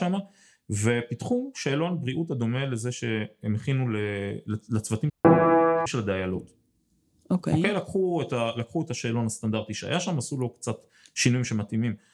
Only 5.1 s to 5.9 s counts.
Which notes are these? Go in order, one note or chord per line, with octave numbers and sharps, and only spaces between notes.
E3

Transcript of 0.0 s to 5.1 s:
שם, ופיתחו שאלון בריאות הדומה לזה שהם הכינו לצוותים